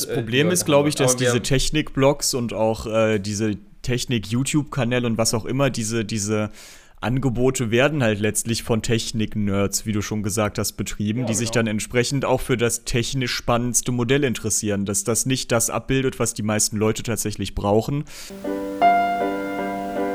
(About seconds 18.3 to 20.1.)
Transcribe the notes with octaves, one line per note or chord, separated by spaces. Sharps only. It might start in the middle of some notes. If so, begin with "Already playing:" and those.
Already playing: G3
D4 G4 B4
G3 F5
D4 G4 B4
G3
D4 G4 B4